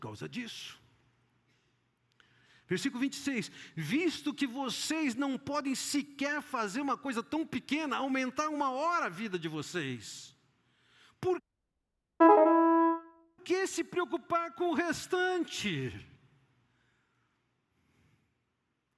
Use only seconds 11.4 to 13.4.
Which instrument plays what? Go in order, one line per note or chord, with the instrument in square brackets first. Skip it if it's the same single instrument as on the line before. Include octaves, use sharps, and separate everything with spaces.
[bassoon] E4
G#4
D#4
E4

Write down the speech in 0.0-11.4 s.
causa disso. Versículo 26: Visto que vocês não podem sequer fazer uma coisa tão pequena, aumentar uma hora a vida de vocês, por